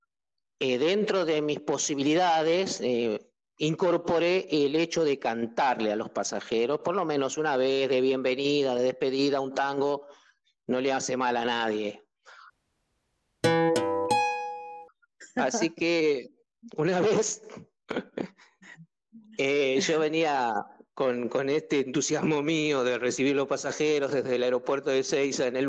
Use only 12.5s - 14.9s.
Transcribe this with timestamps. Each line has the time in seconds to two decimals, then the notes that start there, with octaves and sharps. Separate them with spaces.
13.44 E3
13.76 G2
14.11 G#5